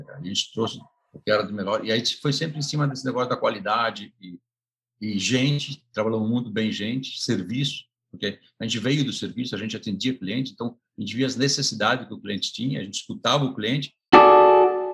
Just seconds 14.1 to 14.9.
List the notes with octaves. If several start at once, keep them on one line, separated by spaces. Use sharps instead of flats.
F#4 G#4 A4 D5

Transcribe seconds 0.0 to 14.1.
a gente trouxe o que era de melhor. E aí foi sempre em cima desse negócio da qualidade e, e gente, trabalhamos muito bem gente, serviço, porque a gente veio do serviço, a gente atendia cliente, então a gente via as necessidades que o cliente tinha, a gente escutava o cliente